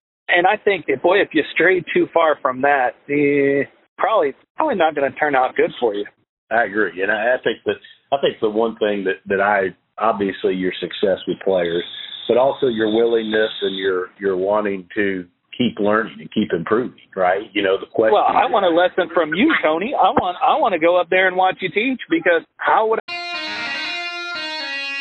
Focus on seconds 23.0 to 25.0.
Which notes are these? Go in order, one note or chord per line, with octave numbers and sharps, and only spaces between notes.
F4
D#4
G#3
A#3
C#4
D#4
F4
D#4
C#4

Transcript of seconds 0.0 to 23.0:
And I think that boy, if you stray too far from that, eh, probably probably not going to turn out good for you. I agree, and I, I think that I think the one thing that that I obviously your success with players, but also your willingness and your your wanting to keep learning and keep improving, right? You know the question. Well, I want a lesson from you, Tony. I want I want to go up there and watch you teach because how would